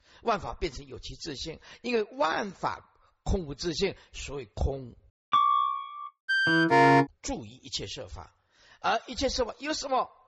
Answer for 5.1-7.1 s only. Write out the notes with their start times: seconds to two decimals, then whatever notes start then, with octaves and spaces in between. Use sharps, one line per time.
5.33 C#6 D6
6.29 G6
6.47 E3
6.70 C#3 F4 A#4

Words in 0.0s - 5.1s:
万法变成有其自性。因为万法空无自性，所以空。